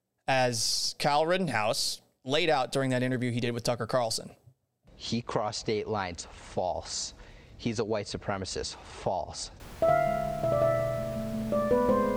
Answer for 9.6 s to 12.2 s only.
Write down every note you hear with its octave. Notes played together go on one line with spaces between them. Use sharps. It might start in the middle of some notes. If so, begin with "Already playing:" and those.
E5
D3 F5
G#3
D3
B2 E5
D5
B2 E5
B2
A3
A3
A3
G#3 D5
B3 B4
G#3 C5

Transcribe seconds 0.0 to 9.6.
as Kyle Rittenhouse laid out during that interview he did with Tucker Carlson. He crossed state lines. False. He's a white supremacist. False.